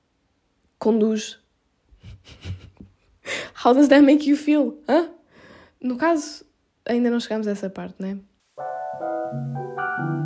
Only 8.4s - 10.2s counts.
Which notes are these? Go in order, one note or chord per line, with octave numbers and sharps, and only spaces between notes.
C5 D5 E5 F#5 A5
E4 B4 D#5 F5 F#5
C#3 A#3
F#4 G4 B4 G5
F#5 G5 A5 D6 F6 F#6
D3 D#3 F3 B3 D4 E4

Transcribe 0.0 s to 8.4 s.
conduz. How does that make you feel? Hã? No caso, ainda não chegamos a essa parte, né?